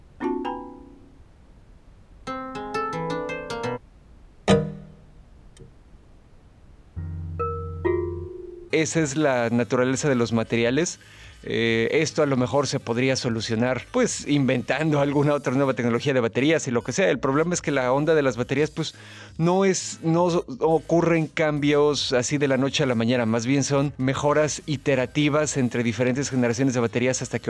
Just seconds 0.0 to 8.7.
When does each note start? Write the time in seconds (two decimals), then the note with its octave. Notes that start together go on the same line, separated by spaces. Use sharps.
0.20 B3 C#4 D#4 F4 F#4 A5
0.45 B4 G5 G#5 A#5 B5
2.27 C4
2.55 G#3
2.74 A4
2.93 E3
3.10 D4
3.29 C5
3.50 A#3
3.63 B2
4.48 G2 D#3 B4
6.96 F2 D#3
7.40 A#4
7.85 F4 F#4 G#4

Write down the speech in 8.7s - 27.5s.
esa es la naturaleza de los materiales. Eh, esto a lo mejor se podría solucionar pues inventando alguna otra nueva tecnología de baterías y lo que sea. El problema es que la onda de las baterías pues no es, no ocurren cambios así de la noche a la mañana, más bien son mejoras iterativas entre diferentes generaciones de baterías hasta que